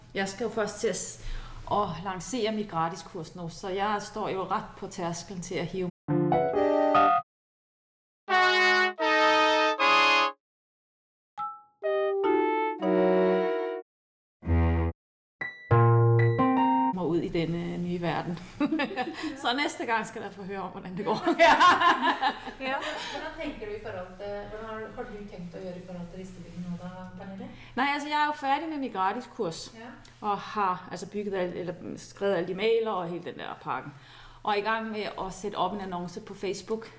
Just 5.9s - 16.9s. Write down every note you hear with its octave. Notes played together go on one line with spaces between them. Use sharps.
D3 F3
C#3 B4 E5 F#5
D4 G4 G#4 D5 D#5
F5 F#5 D#6
G#3 F#4
D#4 A4 D#5
D4 E4 G#4 C#5 C6 D#6
G#5 E6
G4 D#5
D#4 F4 F#4 A4
F#3 D#4 E4 F#4 A#4 C#5 F#5
E2
B6
A#2
B6
C4
A#5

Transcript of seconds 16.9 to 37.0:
meg ut i denne nye verden. så neste gang skal dere få høre om, hvordan det går. Ja. Hvordan tenker du i forhold til Hvordan har, du tenkt å gjøre i forhold til listebygging nå, da, Pernille? Nei, altså jeg er jo færdig med mitt gratiskurs. Ja. og har altså bygget al, eller skrevet alle de mailer og hele den der pakken. Og er i gang med å sætte opp en annonce på Facebook.